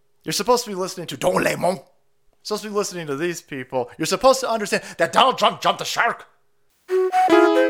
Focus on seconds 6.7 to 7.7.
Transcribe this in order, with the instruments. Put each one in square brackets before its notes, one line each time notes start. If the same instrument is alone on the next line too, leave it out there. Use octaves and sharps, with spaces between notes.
[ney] F#4
F#5
[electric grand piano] E4 G#4 [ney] F4
[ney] C5